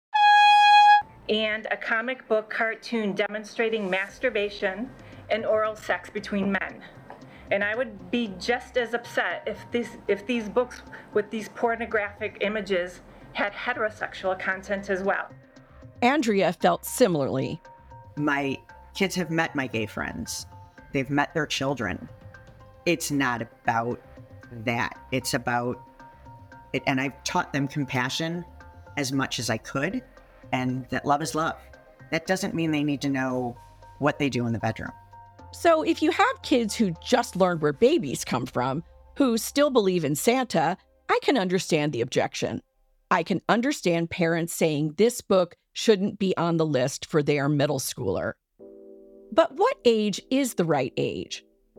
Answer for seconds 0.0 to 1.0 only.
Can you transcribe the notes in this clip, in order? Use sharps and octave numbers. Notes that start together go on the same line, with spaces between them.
G#5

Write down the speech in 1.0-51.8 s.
and a comic book cartoon demonstrating masturbation and oral sex between men. And I would be just as upset if these, if these books with these pornographic images had heterosexual content as well. Andrea felt similarly. My kids have met my gay friends, they've met their children. It's not about that. It's about it. And I've taught them compassion as much as I could and that love is love. That doesn't mean they need to know what they do in the bedroom. So if you have kids who just learned where babies come from, who still believe in Santa, I can understand the objection. I can understand parents saying this book shouldn't be on the list for their middle schooler. But what age is the right age?